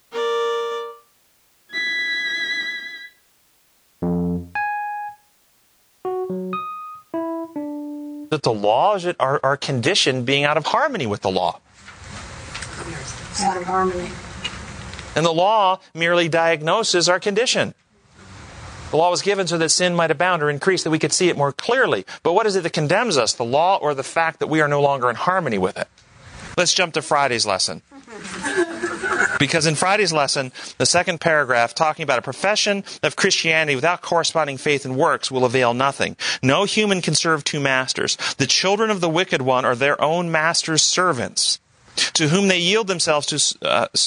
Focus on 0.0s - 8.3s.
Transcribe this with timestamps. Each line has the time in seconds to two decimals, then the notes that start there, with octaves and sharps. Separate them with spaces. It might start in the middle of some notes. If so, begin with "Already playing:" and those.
0.12 A#4 D5
1.73 G#6 B6
4.02 F2
4.55 G#5
6.05 F#4
6.30 F#3
6.53 D#6
7.14 E4
7.56 D4